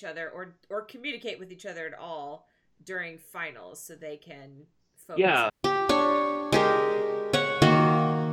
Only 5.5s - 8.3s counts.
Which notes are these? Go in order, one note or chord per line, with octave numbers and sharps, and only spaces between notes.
G4
D4 C#5
G#3 G4 A#4
C#5 F#5
D#3 A#3 F#4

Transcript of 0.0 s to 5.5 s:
other or or communicate with each other at all during finals so they can focus Yeah.